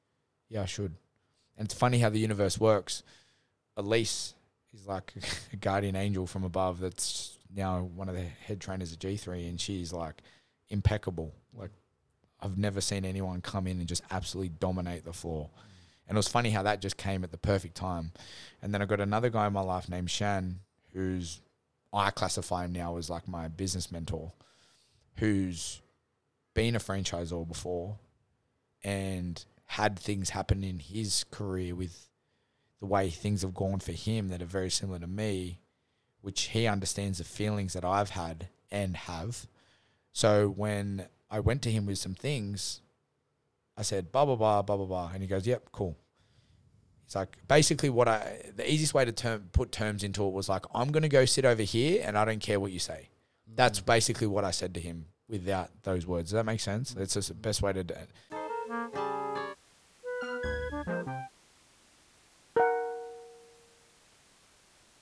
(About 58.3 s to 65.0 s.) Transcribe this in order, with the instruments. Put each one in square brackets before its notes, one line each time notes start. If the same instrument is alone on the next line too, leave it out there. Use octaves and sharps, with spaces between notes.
[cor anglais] D#4 [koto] A4 C5
[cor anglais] A#4
A#3
[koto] C#3 G3 A5 [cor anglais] G#4
[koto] C#5 D5
[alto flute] B4
[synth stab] B3 F6
G#1 D2 G#6
[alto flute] D4
[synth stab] F3 G#3 A#3 [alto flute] C5
[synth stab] C3 [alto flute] G5
[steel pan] A#4 F#5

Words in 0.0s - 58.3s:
yeah, I should. And it's funny how the universe works. Elise is like a guardian angel from above that's now one of the head trainers at G3 and she's like impeccable. Like I've never seen anyone come in and just absolutely dominate the floor. And it was funny how that just came at the perfect time. And then I got another guy in my life named Shan, who's I classify him now as like my business mentor, who's been a franchisor before and had things happen in his career with the way things have gone for him that are very similar to me, which he understands the feelings that I've had and have. So when I went to him with some things, I said, blah, blah, blah, blah, blah, blah. And he goes, yep, cool. He's like, basically, what I, the easiest way to term, put terms into it was like, I'm going to go sit over here and I don't care what you say. That's mm. basically what I said to him without those words. Does that make sense? Mm. That's just the best way to de-